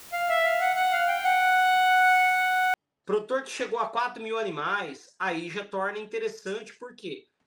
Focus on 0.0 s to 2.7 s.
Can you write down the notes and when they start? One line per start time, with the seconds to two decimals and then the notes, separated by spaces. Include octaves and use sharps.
0.12 F5
0.29 E5
0.44 F5
0.61 F#5
0.76 F#5
0.92 F5
1.08 G5
1.24 F#5